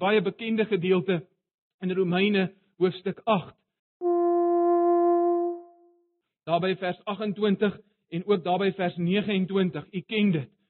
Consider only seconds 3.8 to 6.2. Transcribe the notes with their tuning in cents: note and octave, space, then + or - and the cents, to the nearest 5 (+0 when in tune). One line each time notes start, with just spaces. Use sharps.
F4 -15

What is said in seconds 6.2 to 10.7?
daarby vers 28 en ook daarby vers 29. U ken dit